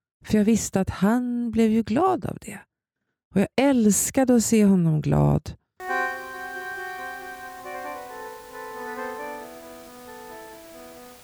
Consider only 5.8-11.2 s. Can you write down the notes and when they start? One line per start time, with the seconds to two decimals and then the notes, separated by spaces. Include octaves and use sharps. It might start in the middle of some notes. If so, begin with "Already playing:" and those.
Already playing: F#4
5.89 C4 G4 G5
6.11 C4
6.32 F#4
6.55 F#4
6.77 F#4
6.98 C4
7.20 F#4
7.42 C4
7.64 F#4 D5
7.74 C5
7.84 C4 D4 D5
7.94 B4
8.09 A4
8.24 B4
8.31 C4
8.53 A4 B4
8.74 B3 B4
8.87 B4
8.96 C4 A4 C5
9.18 B3 D4 D5
9.40 E4
9.62 B3
9.85 B3
10.07 A4
10.29 E4
10.50 E4
10.73 B3
10.95 B3